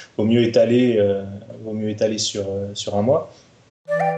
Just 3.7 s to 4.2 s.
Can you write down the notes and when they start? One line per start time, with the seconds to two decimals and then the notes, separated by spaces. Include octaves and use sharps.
3.88 E3 D5
4.00 G5